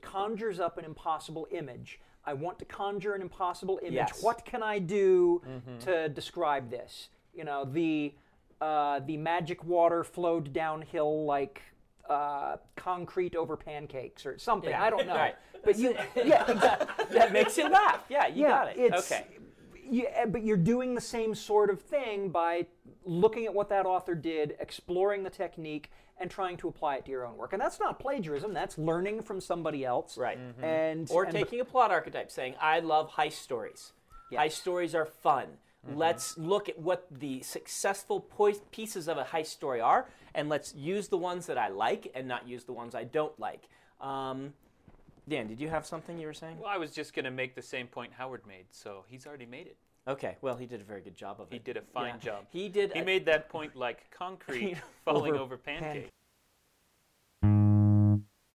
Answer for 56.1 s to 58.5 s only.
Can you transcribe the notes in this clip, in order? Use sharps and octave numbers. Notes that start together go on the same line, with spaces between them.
G#2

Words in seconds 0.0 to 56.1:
conjures up an impossible image. I want to conjure an impossible image. Yes. What can I do Mm-hmm. to describe this? You know, the uh, the magic water flowed downhill like." Uh, concrete over pancakes or something. Yeah. I don't know. Right. But you, yeah, exactly. that makes you laugh. Yeah, you yeah, got it. Okay. Yeah, but you're doing the same sort of thing by looking at what that author did, exploring the technique, and trying to apply it to your own work. And that's not plagiarism. That's learning from somebody else. Right. And Or and- taking a plot archetype, saying, "I love heist stories." Yes. stories are fun. Let's look at what the successful poi- pieces of a heist story are, and let's use the ones that I like and not use the ones I don't like. Um, Dan, did you have something you were saying? Well, I was just going to make the same point Howard made, so he's already made it. Okay, well, he did a very good job of it. He did a fine Yeah. job. He did. He a- made that point like concrete falling Over over pancakes.